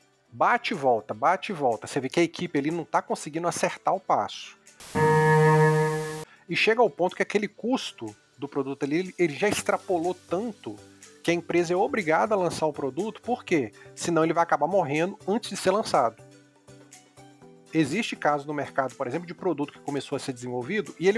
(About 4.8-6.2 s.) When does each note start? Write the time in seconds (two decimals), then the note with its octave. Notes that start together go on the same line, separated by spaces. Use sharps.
4.93 D#3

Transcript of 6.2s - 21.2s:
E chega ao ponto que aquele custo do produto ali, ele já extrapolou tanto que a empresa é obrigada a lançar o produto, por quê? Senão ele vai acabar morrendo antes de ser lançado. Existe caso no mercado, por exemplo, de produto que começou a ser desenvolvido e ele